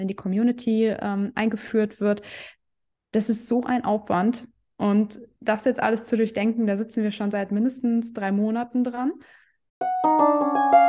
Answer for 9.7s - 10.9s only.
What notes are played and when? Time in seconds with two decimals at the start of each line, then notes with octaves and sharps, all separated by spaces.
9.81 F#5
10.04 D#4
10.19 D4
10.41 C#4
10.55 G#5
10.72 F5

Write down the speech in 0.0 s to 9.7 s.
in die Community ähm, eingeführt wird. Das ist so ein Aufwand. Und das jetzt alles zu durchdenken, da sitzen wir schon seit mindestens drei Monaten dran,